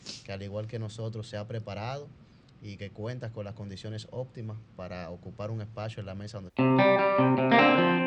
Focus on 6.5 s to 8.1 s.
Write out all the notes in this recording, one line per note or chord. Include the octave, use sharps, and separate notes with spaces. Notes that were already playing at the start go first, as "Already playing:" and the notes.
C3
G3
G3
C3
C3
A#3
D3 C4
F3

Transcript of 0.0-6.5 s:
que al igual que nosotros se ha preparado y que cuenta con las condiciones óptimas para ocupar un espacio en la mesa donde